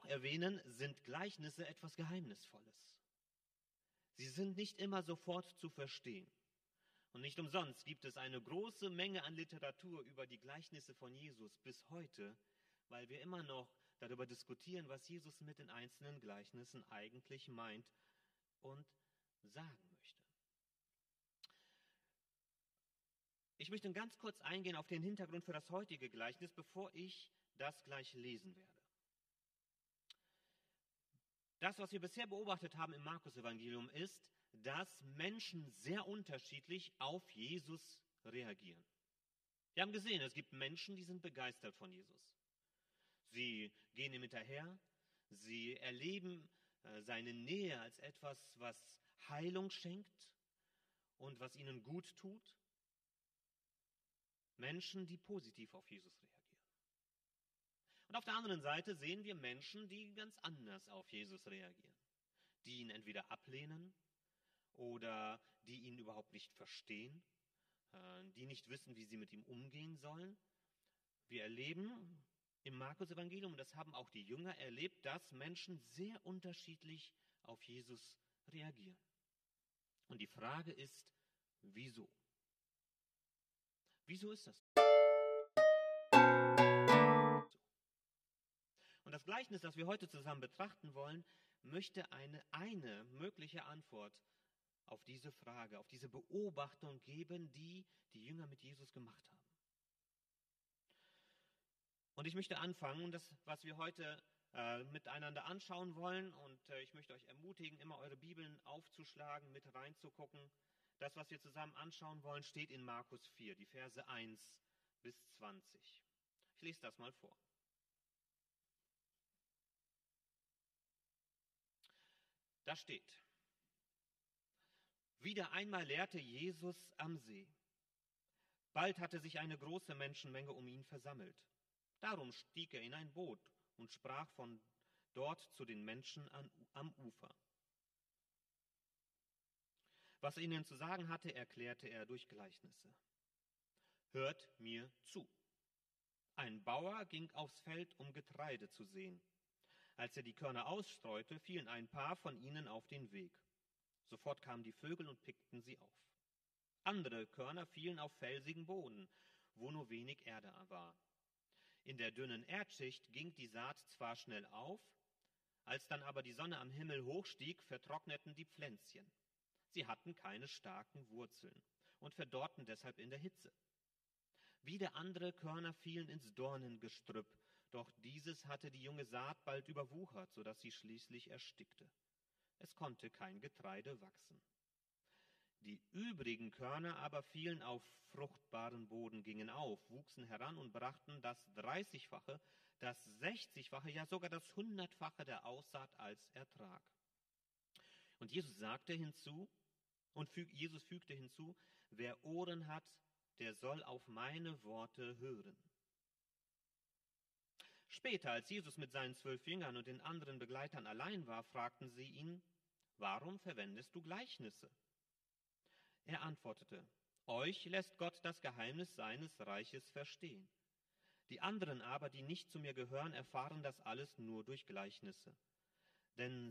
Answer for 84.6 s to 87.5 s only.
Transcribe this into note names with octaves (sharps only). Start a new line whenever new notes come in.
A4 D5 F5
D#5
B2 C#4 C5 A5
B2 C#5
D3 A3 A#3 B4